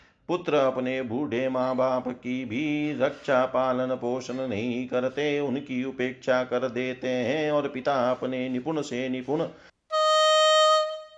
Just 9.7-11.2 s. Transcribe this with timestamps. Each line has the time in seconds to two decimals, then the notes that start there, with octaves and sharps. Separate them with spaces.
9.93 D#5